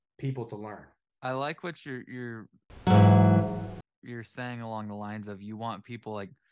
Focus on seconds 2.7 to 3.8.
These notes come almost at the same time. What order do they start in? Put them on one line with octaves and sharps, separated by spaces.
F#3 G#2 E3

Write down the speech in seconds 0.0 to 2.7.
people to learn. I like what you're you're